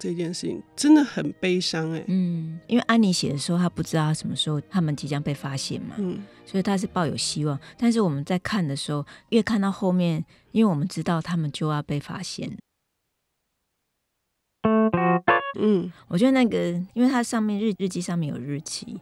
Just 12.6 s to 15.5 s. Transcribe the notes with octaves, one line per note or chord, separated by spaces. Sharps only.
A3
F3 F#4
F4 A4 B4 C#5 D5
C#5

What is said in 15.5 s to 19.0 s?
嗯，我觉得那个，因为它上面日日记上面有日期。